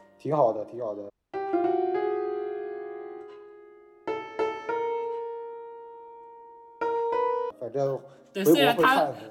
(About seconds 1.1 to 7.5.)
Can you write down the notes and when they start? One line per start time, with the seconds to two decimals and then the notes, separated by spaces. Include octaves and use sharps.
1.34 G4
1.53 F4
1.64 F#4
1.94 G#4
4.07 A4
4.39 A4
4.69 A#4
6.81 A#4
7.12 B4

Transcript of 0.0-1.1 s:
挺好的，挺好的。